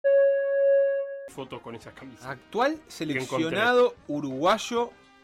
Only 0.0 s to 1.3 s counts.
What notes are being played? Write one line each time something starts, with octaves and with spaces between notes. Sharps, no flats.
C#5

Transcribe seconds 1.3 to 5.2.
fotos con esas camisas. Actual seleccionado uruguayo